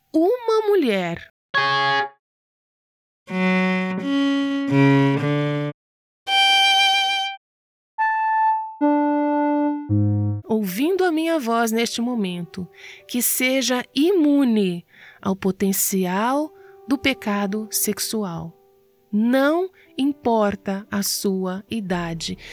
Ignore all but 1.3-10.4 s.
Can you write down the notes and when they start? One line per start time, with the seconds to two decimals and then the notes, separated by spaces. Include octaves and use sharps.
1.55 G#4 C#5
3.31 F#3
4.01 C#4
4.70 C#3
5.20 D3
6.29 G5
7.98 A5
8.81 D4
9.89 G#2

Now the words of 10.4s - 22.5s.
ouvindo a minha voz neste momento que seja imune ao potencial do pecado sexual. Não importa a sua idade,